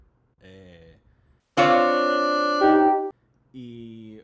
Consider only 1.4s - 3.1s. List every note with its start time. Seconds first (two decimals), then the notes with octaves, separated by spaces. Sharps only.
1.57 C4 D4 F4 C#5
2.61 D#4 G4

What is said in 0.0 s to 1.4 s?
Eh,